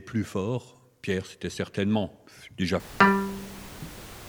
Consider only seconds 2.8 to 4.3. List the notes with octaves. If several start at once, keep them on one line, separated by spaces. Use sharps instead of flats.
G3